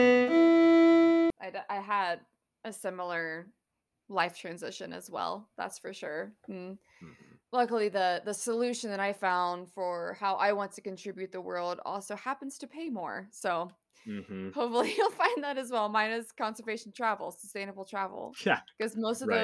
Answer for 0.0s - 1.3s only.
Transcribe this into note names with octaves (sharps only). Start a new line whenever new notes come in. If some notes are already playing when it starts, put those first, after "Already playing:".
Already playing: B3
E4